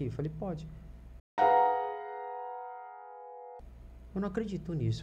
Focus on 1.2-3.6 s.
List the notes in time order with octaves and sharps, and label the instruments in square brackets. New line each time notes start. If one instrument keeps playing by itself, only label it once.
[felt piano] G#4 B4 F5 F#5 A#5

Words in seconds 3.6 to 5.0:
Eu não acredito nisso.